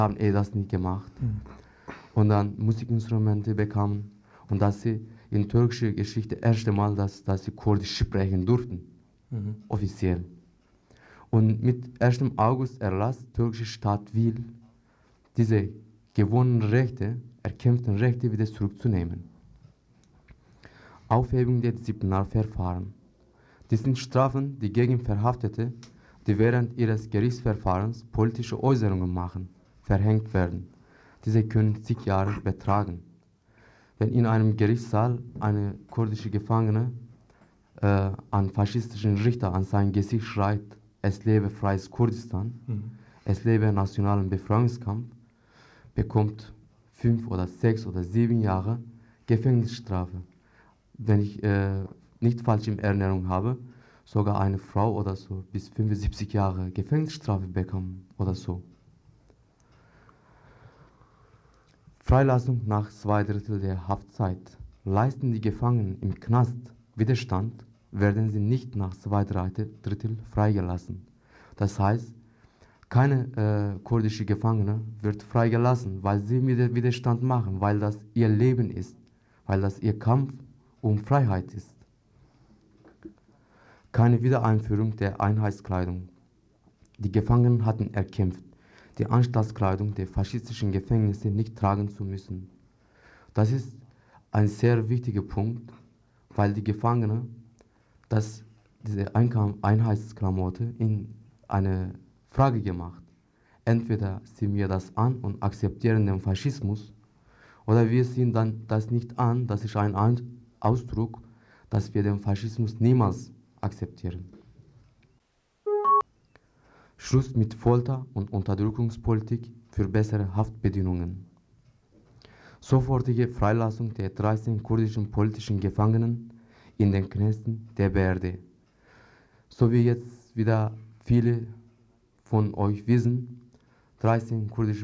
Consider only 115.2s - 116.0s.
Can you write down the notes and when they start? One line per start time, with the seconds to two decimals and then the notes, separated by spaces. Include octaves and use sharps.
115.66 G#4
115.85 C#6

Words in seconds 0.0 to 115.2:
haben eh das nicht gemacht. Mhm. Und dann Musikinstrumente bekamen und dass sie in türkischer Geschichte erste Mal, dass, dass sie Kurdisch sprechen durften. Mhm. Offiziell. Und mit 1. August Erlass, türkische Staat will diese gewonnenen Rechte, erkämpften Rechte wieder zurückzunehmen. Aufhebung der Disziplinarverfahren. Dies sind Strafen, die gegen Verhaftete, die während ihres Gerichtsverfahrens politische Äußerungen machen, verhängt werden. Diese können zig Jahre betragen. Wenn in einem Gerichtssaal eine kurdische Gefangene äh, an faschistischen Richter an sein Gesicht schreit, es lebe freies Kurdistan, mhm. es lebe nationalen Befreiungskampf, bekommt fünf oder sechs oder sieben Jahre Gefängnisstrafe. Wenn ich äh, nicht falsch in Erinnerung habe, sogar eine Frau oder so bis 75 Jahre Gefängnisstrafe bekommen oder so. Freilassung nach zwei Drittel der Haftzeit. Leisten die Gefangenen im Knast Widerstand, werden sie nicht nach zwei Drittel freigelassen. Das heißt, keine äh, kurdische Gefangene wird freigelassen, weil sie Widerstand machen, weil das ihr Leben ist, weil das ihr Kampf um Freiheit ist. Keine Wiedereinführung der Einheitskleidung. Die Gefangenen hatten erkämpft, die Anstaltskleidung der faschistischen Gefängnisse nicht tragen zu müssen. Das ist ein sehr wichtiger Punkt, weil die Gefangenen dass diese Einheitsklamotte in eine Frage gemacht. Entweder ziehen wir das an und akzeptieren den Faschismus, oder wir ziehen dann das nicht an, das ist ein Ausdruck, dass wir den Faschismus niemals akzeptieren.